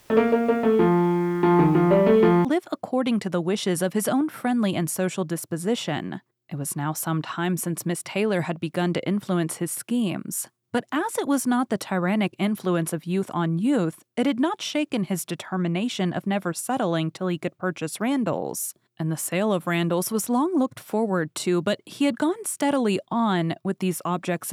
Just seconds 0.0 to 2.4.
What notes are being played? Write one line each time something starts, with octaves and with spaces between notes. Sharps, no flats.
A3
A#3
A#3
A#3
A3
F3
F3
D#3
F3
G3
A3
F3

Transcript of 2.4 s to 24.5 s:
live according to the wishes of his own friendly and social disposition. It was now some time since Miss Taylor had begun to influence his schemes. But as it was not the tyrannic influence of youth on youth, it had not shaken his determination of never settling till he could purchase Randalls, and the sale of Randalls was long looked forward to, but he had gone steadily on with these objects